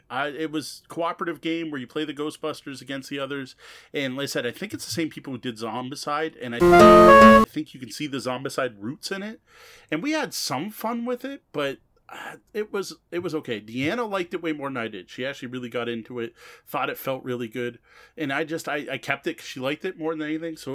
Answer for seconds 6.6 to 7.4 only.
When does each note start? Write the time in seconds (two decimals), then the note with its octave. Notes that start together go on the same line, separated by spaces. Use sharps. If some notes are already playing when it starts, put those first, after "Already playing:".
Already playing: F3
6.72 F5
6.79 A3 D#5
7.07 C#5
7.21 A3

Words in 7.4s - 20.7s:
think you can see the Zombicide roots in it. And we had some fun with it, but it was it was okay. Deanna liked it way more than I did. She actually really got into it, thought it felt really good, and I just I, I kept it because she liked it more than anything, so